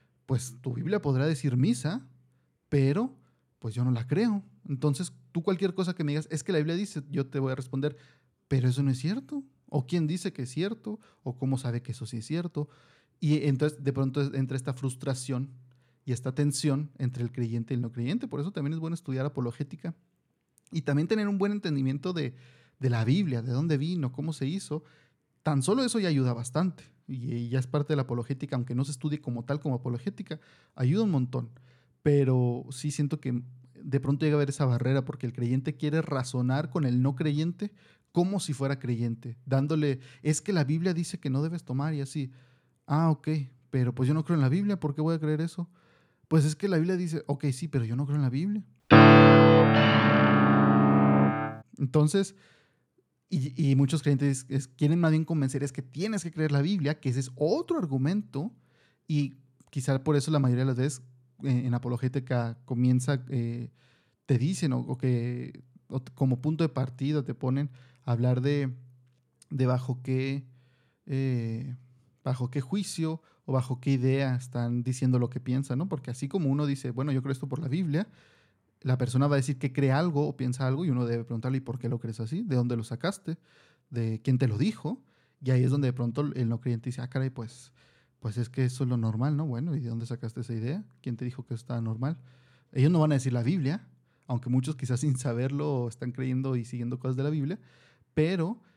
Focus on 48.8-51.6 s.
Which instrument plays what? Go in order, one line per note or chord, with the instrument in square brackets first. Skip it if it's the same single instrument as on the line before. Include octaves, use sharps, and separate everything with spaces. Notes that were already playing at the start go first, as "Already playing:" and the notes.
[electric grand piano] A2 D3 [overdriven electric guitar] B4 C6
[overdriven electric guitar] C#2 D5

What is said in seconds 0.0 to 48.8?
pues tu Biblia podrá decir misa, pero pues yo no la creo. Entonces, tú cualquier cosa que me digas, es que la Biblia dice, yo te voy a responder, pero eso no es cierto. O quién dice que es cierto, o cómo sabe que eso sí es cierto. Y entonces de pronto entra esta frustración y esta tensión entre el creyente y el no creyente. Por eso también es bueno estudiar apologética y también tener un buen entendimiento de, de la Biblia, de dónde vino, cómo se hizo. Tan solo eso ya ayuda bastante. Y ya es parte de la apologética, aunque no se estudie como tal como apologética, ayuda un montón. Pero sí siento que de pronto llega a haber esa barrera porque el creyente quiere razonar con el no creyente como si fuera creyente, dándole, es que la Biblia dice que no debes tomar y así. Ah, ok, pero pues yo no creo en la Biblia, ¿por qué voy a creer eso? Pues es que la Biblia dice, ok, sí, pero yo no creo en la Biblia.